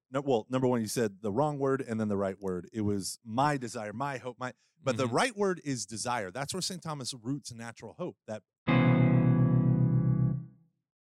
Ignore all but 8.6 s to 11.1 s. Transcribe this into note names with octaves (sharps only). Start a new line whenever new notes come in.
C2 B2 E3 B3 C#4 C5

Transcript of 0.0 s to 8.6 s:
No, well, number one, you said the wrong word and then the right word. It was my desire, my hope, my. But the Mhm. right word is desire. That's where St. Thomas roots natural hope, that